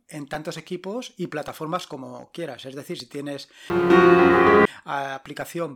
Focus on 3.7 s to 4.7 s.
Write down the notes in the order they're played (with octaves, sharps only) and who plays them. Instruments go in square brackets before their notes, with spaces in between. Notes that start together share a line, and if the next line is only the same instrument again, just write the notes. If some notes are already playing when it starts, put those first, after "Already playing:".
Already playing: [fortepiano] F#2 C#3 F3
[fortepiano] F3 [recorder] F#4
[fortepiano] F#2
[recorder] G#4
G4
[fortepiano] G#3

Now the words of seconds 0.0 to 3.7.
en tantos equipos y plataformas como quieras. Es decir, si tienes